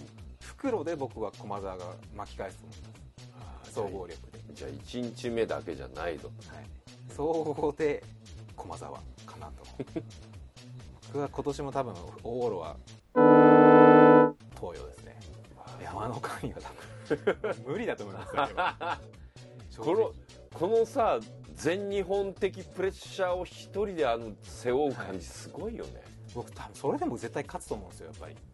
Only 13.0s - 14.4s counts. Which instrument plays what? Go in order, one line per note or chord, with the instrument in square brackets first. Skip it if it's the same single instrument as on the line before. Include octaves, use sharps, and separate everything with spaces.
[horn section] D#3 B3 D4 A4 B4